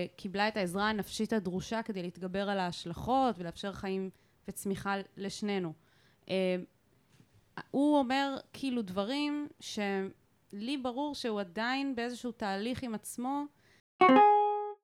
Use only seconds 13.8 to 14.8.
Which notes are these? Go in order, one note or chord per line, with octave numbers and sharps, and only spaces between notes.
F#4
C4
G#4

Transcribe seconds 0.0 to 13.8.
קיבלה את העזרה הנפשית הדרושה כדי להתגבר על ההשלכות ולאפשר חיים וצמיחה לשנינו. אה, הוא אומר כאילו דברים שלי ברור שהוא עדיין באיזשהו תהליך עם עצמו